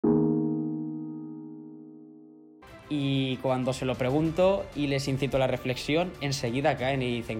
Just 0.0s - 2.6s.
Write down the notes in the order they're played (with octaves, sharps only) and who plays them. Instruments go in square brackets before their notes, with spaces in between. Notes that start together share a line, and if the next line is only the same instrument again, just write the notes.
[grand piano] D#3 A#3 B3 G#4